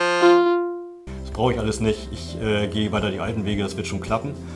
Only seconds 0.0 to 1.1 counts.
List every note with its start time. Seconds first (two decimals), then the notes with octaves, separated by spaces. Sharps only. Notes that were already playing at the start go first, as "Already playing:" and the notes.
Already playing: F3
0.21 F4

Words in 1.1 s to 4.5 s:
das brauche ich alles nicht, ich äh, gehe weiter die alten Wege, das wird schon klappen.